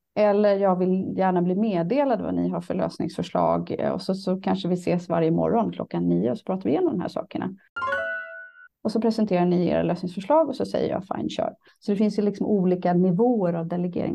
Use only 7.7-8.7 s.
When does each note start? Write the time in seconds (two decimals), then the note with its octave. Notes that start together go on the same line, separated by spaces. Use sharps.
7.76 F6
7.82 C6
7.87 C#5
7.92 F#6
7.97 E5